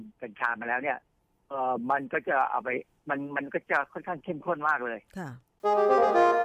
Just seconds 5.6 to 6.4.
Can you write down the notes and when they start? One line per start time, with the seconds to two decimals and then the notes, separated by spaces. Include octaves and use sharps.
5.64 G#3 G#4
5.76 G4
5.89 C4 G4
5.97 A#3
6.02 G#4
6.06 G#3
6.14 A#3 F4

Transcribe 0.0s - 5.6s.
กัญชามาแล้วเนี่ยเออมันก็จะเอาไปมันมันก็จะค่อนข้างเข้มข้นมากเลยค่ะ